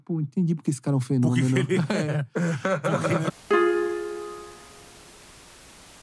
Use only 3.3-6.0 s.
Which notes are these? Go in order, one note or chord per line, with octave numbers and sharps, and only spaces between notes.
F4 G#4